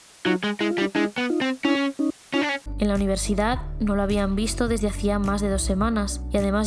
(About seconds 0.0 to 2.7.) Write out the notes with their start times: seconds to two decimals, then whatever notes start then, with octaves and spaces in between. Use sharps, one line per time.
0.25 F#3 D#4 F4
0.44 G#3
0.61 G#3 E4
0.71 F4
0.78 G3
0.81 D4 E4
0.95 G#3 D4 E4
1.18 B3
1.30 D#4 F4
1.41 C4
1.65 C#4 D4 E4
1.99 C#4 D#4
2.34 C#4 D#4 F4
2.42 D4
2.49 C#4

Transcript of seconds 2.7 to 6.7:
En la universidad no lo habían visto desde hacía más de dos semanas y además